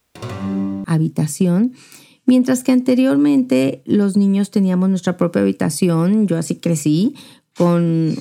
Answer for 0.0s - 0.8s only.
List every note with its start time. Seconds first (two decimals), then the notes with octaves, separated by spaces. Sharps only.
0.15 E2
0.22 B2
0.29 G2